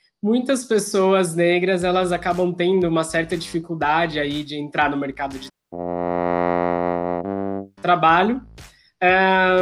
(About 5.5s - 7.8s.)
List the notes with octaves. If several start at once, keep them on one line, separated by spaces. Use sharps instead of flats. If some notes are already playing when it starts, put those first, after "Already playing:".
F2
G2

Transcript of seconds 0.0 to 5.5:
muitas pessoas negras elas acabam tendo uma certa dificuldade aí de entrar no mercado de